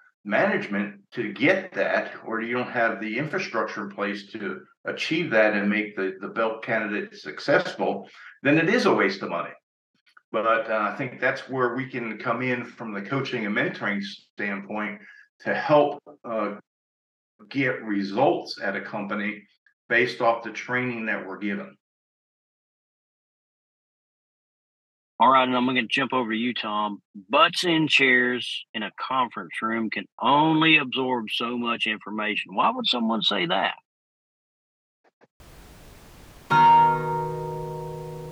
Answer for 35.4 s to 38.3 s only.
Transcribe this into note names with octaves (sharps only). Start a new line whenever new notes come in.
B2 D#3 A#5 F6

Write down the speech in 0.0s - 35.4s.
management to get that, or you don't have the infrastructure in place to achieve that and make the, the belt candidate successful, then it is a waste of money. But uh, I think that's where we can come in from the coaching and mentoring standpoint to help uh, get results at a company based off the training that we're given. All right, and I'm going to jump over to you, Tom. Butts in chairs in a conference room can only absorb so much information. Why would someone say that?